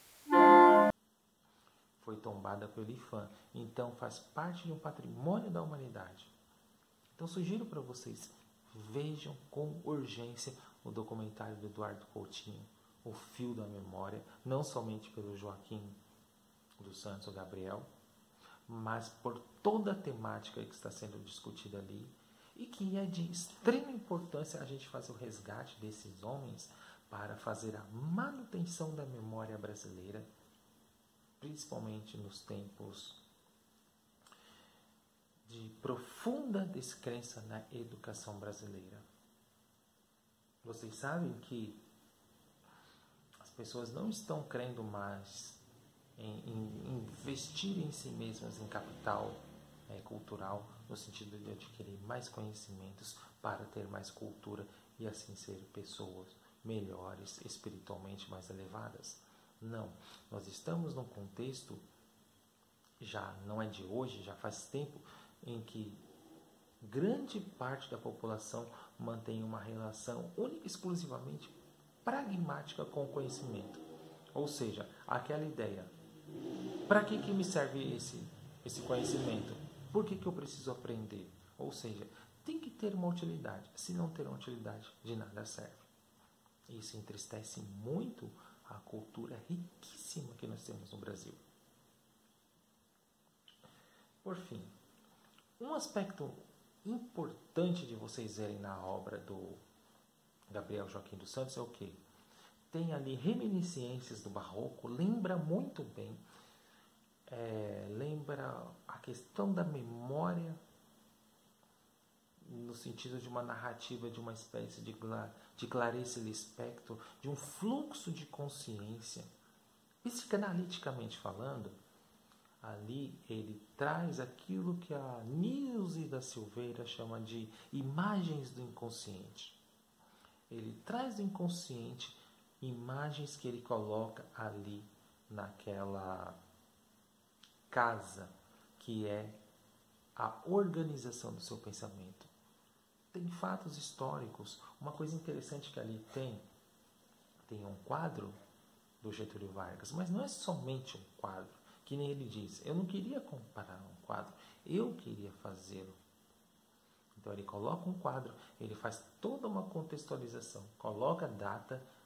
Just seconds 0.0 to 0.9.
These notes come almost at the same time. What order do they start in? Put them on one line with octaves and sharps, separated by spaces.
D4 F4 F3 G#3